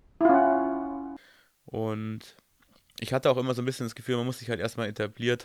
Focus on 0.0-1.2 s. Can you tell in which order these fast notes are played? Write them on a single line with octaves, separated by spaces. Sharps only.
E4 F4 C#4 F#5